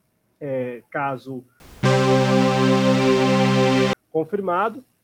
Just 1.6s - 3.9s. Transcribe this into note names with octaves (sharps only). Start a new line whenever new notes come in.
C3 G3 C4 G4 C5